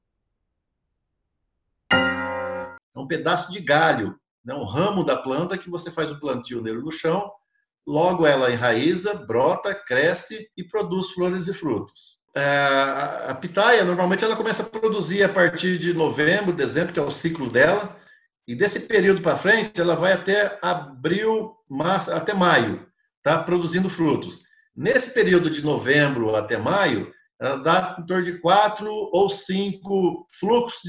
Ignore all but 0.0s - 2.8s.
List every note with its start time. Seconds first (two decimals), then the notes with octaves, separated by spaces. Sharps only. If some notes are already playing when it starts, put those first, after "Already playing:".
1.91 F#2 C4 F6 A#6 B6 F7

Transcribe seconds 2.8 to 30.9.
É um pedaço de galho, né, um ramo da planta que você faz o plantio nele no chão, logo ela enraiza, brota, cresce e produz flores e frutos. É, a pitaia, normalmente, ela começa a produzir a partir de novembro, dezembro, que é o ciclo dela, e desse período para frente, ela vai até abril, março, até maio está produzindo frutos. Nesse período de novembro até maio, ela dá em torno de quatro ou cinco fluxos